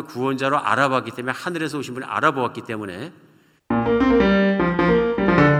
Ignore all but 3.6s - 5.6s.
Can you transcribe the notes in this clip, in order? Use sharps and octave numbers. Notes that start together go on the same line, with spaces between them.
A#2
A#3
C4
A#3
G3
F3
F3
A#3
G3
F3
D3